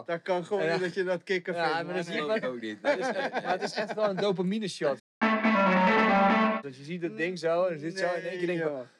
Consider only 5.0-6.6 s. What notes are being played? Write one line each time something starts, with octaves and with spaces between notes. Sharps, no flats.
A3
A3
G3
F#3
F#3
A3
A3
G3
A3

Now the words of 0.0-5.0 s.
Dat kan gewoon Ja. niet dat je dat kicken Ja, vindt, maar dat is ik ook niet. Is-. Maar het is echt wel een dopamine shot.